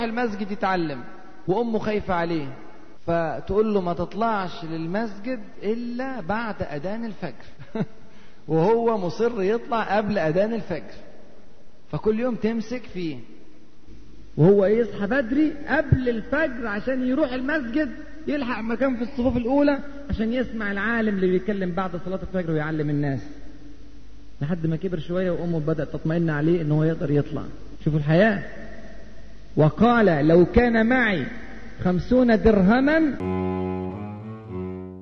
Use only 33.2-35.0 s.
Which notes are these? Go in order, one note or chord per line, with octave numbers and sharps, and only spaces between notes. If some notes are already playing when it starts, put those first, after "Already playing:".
Already playing: F#2
G#2
A2
F#2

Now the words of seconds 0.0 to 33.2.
المسجد يتعلم. وأمه خايفة عليه. فتقول له ما تطلعش للمسجد إلا بعد أذان الفجر. وهو مصر يطلع قبل أذان الفجر. فكل يوم تمسك فيه. وهو يصحى بدري قبل الفجر عشان يروح المسجد. يلحق مكان في الصفوف الأولى عشان يسمع العالم اللي بيتكلم بعد صلاة الفجر ويعلم الناس. لحد ما كبر شوية وأمه بدأت تطمئن عليه إن هو يقدر يطلع. شوفوا الحياة. وقال لو كان معي خمسون درهما